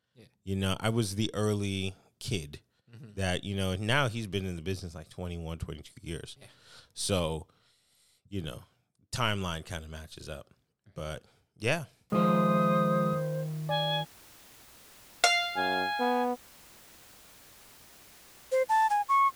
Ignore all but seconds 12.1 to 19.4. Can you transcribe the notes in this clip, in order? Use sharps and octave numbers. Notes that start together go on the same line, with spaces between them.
D#3 F3 G#3 F4 C5 D#6
D5 G#5
F5
F#2 G#5
B3
C5
A5
G#5
C#6